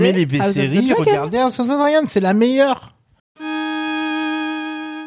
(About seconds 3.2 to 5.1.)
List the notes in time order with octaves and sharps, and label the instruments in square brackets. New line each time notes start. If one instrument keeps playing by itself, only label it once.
[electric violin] D#4 G#5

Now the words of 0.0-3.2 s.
Si vous aimez les House the séries, regardez House of the Dragon, c'est la meilleure.